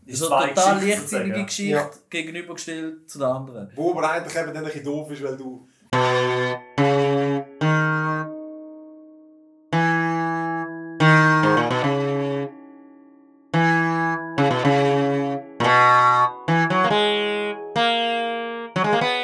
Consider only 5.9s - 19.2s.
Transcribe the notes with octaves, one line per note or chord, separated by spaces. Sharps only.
B2
C#3
D#3
E3
D#3
G#2
A#2
B2
C#3
E3
C#3
B2
C#3
A#2
B2
E3
F#3
A#3
G#3
A#3
F#3
G#3
A#3
B3